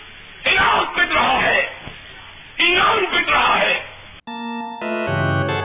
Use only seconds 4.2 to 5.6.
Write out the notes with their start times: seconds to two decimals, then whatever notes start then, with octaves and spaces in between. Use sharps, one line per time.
4.27 A#3 A5
4.81 A3 F4 B4 D#5 E5
5.07 G2 C#3 E3 G4 C#5 F#6
5.49 G#4 A4 C5 C#5 F#5 A5